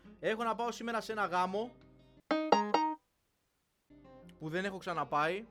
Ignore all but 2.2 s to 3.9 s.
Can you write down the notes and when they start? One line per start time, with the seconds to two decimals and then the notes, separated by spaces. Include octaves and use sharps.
2.31 D#4
2.52 G#3 A#5
2.74 D#4 A#5